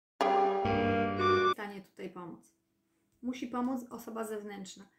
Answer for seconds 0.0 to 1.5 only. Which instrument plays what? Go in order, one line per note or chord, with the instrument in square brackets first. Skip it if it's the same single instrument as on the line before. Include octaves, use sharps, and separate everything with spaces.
[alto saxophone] G3 [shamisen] G4 G#4 G5
[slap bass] G2 [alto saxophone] A#3
[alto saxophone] F#4 [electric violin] D6